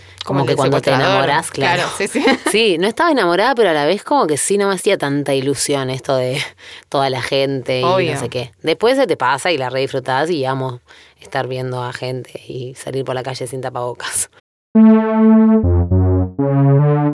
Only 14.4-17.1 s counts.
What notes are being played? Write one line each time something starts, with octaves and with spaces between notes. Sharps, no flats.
A3
F2
F#2
C#3
D3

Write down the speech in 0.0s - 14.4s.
Como, como que cuando te enamorás, claro. claro sí, sí. sí, no estaba enamorada, pero a la vez como que sí no me hacía tanta ilusión esto de toda la gente y Obvio. no sé qué. Después se te pasa y la re y amo estar viendo a gente y salir por la calle sin tapabocas.